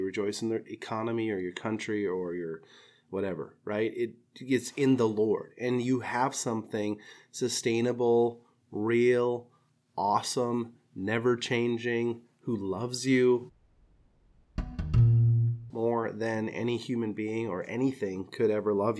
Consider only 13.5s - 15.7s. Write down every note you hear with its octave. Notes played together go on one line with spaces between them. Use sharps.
B3
D#2
A#2 B3